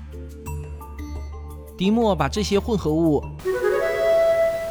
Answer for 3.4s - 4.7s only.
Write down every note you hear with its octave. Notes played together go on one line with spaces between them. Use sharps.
F#4
B4
G#4
C#5
E5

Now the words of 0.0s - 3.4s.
迪莫把这些混合物。